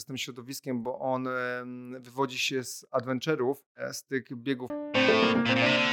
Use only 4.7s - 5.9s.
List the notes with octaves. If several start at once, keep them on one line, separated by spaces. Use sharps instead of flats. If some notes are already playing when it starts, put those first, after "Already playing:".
Already playing: D4
A2 C4
A3
A#3
A#3
A#2
C4
A#2
C3 D4
D3